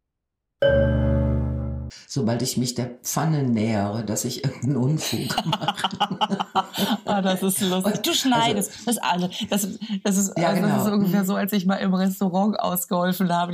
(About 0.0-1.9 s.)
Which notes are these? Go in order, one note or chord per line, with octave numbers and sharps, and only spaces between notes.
D2 B2 C#5